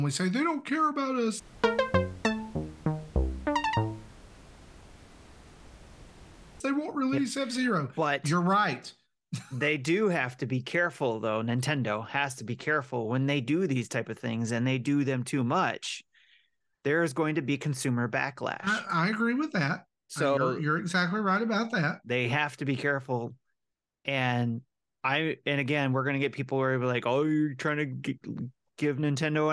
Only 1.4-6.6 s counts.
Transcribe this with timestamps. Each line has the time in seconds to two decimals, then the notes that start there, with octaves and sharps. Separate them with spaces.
1.64 A3 A#4
1.79 C5
1.94 F#2 C5
2.25 A3 A5
2.55 D#2
2.86 D#3
3.16 C2
3.47 D4
3.56 A#5
3.64 A5
3.73 A2 A#5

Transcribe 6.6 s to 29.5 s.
they won't release F Zero. But you're right. they do have to be careful though. Nintendo has to be careful when they do these type of things and they do them too much. There is going to be consumer backlash. I, I agree with that. So you're, you're, exactly right about that. They have to be careful. And i and again we're going to get people where are like oh you're trying to get, give nintendo